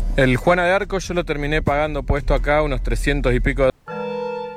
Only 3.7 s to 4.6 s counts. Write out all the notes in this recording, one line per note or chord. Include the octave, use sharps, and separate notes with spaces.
E3 G#3 A#4 B4 A5